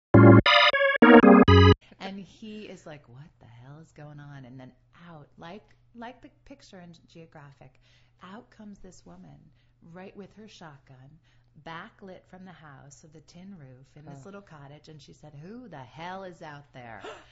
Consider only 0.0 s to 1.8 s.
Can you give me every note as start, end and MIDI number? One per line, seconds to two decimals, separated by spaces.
0.14 0.39 45
0.14 0.39 55
0.14 0.39 61
0.14 0.39 65
0.46 0.70 74
0.46 0.70 77
0.46 0.70 83
0.46 0.70 87
0.73 0.96 73
1.02 1.20 58
1.02 1.20 59
1.02 1.20 63
1.02 1.20 70
1.02 1.20 73
1.23 1.43 55
1.23 1.43 58
1.23 1.43 60
1.23 1.43 68
1.48 1.72 42
1.48 1.72 68
1.48 1.72 83